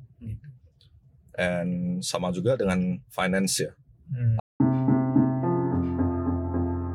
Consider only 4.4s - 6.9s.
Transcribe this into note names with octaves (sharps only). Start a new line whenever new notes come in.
C3
C3
C3
F3
F2
F2
F2
F2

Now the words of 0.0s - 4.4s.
Gitu. And sama juga dengan finance ya. Hmm.